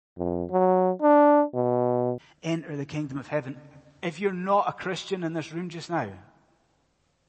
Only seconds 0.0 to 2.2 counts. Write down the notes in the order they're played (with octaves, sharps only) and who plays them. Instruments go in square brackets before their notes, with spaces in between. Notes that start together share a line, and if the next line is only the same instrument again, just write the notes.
[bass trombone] F2
F#3
D4
B2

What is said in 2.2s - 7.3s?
enter the kingdom of heaven. If you're not a Christian in this room just now,